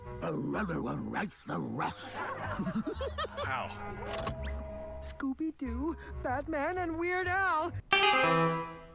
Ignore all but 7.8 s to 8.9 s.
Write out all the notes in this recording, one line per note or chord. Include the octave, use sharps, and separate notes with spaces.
G4
G#4
C4
E3